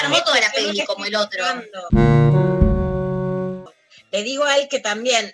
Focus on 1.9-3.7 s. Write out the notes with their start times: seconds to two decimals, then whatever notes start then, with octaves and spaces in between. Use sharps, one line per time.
1.93 A#2 D3
2.31 F#3
2.61 C#3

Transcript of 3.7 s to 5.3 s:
Le digo a él que también